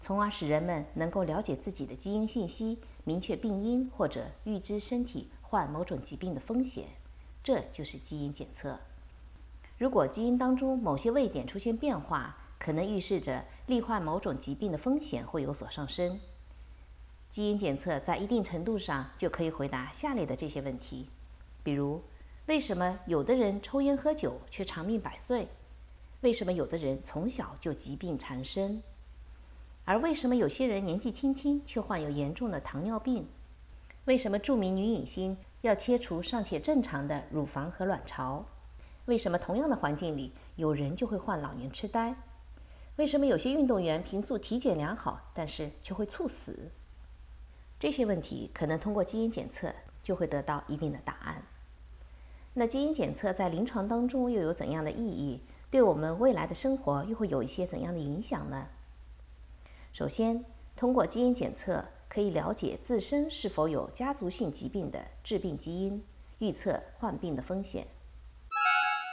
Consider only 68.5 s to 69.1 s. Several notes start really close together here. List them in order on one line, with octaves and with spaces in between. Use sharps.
E6 G#5 F6 F#5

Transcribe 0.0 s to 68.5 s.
从而使人们能够了解自己的基因信息，明确病因或者预知身体患某种疾病的风险。这就是基因检测。如果基因当中某些位点出现变化，可能预示着罹患某种疾病的风险会有所上升。基因检测在一定程度上就可以回答下列的这些问题，比如：为什么有的人抽烟喝酒却长命百岁？为什么有的人从小就疾病缠身？而为什么有些人年纪轻轻却患有严重的糖尿病？为什么著名女影星要切除尚且正常的乳房和卵巢？为什么同样的环境里有人就会患老年痴呆？为什么有些运动员平素体检良好，但是却会猝死？这些问题可能通过基因检测就会得到一定的答案。那基因检测在临床当中又有怎样的意义？对我们未来的生活又会有一些怎样的影响呢？首先，通过基因检测可以了解自身是否有家族性疾病的致病基因，预测患病的风险。